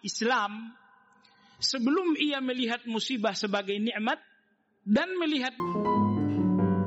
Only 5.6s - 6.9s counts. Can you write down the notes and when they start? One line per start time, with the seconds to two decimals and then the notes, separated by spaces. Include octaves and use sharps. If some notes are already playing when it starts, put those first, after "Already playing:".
Already playing: F3 C6
5.75 G#3
5.85 B5
5.96 G#2
6.17 D3
6.37 F#3
6.59 G2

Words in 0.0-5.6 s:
Islam sebelum ia melihat musibah sebagai nikmat dan melihat